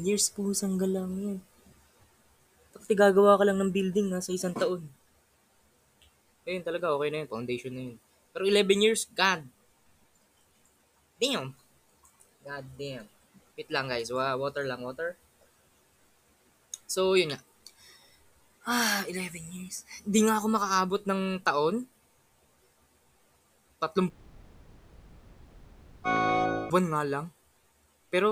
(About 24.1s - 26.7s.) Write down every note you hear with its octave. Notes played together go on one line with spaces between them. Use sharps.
A1 F#5 C#6 D#6